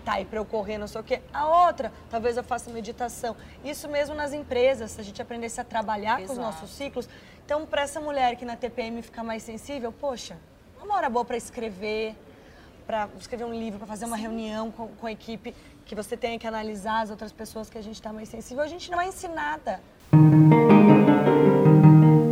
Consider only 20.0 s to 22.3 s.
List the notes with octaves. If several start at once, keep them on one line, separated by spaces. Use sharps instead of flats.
D#3
D#3
A#3
G#3 D#4 G4
D3 C4 D#4
D3 D4
C4 G4 A#4
G3
D#3
D#3
A#3